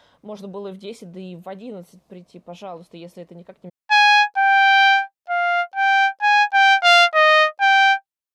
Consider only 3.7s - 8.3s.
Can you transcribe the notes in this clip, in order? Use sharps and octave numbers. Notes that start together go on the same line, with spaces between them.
G#5
G5
F5
G5
G#5
G5
F5
D#5
G5